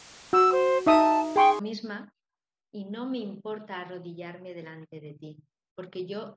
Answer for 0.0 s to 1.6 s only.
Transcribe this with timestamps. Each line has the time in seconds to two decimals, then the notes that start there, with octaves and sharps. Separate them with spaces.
0.33 F#4 E6
0.52 C5
0.86 D#4 E5 A5 D#6
1.36 G#4 G5 C6 C#6